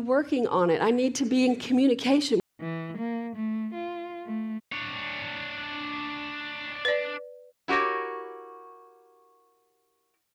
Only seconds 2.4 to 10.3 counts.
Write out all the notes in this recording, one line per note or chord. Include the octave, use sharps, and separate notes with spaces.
E3
A#3
A3
F4
A3
D4 C#5
B4 D5
E4 F#4 G4 A#4 C#5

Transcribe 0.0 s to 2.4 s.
working on it. I need to be in communication